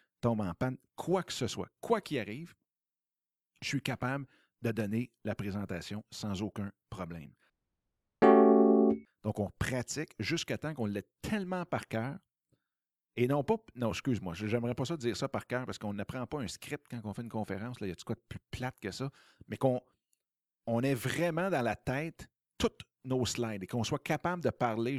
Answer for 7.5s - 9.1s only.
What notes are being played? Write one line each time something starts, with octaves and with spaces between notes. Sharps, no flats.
A3 C#4 F#4 G4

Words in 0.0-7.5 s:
tombe en panne, quoi que ce soit, quoi qu'il arrive, je suis capable de donner la présentation sans aucun problème.